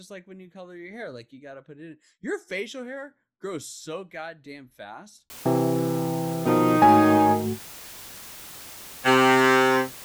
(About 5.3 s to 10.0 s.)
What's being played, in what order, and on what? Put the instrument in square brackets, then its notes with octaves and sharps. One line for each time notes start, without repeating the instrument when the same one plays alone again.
[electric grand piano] C3 [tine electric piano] E3
[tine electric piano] B2 F3 [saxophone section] D#3 D#4
[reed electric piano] G#2 A3 F#4 [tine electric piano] C#5 [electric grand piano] G#5
[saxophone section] C3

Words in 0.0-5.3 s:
just like when you color your hair, like you gotta put it in. Your facial hair grows so goddamn fast,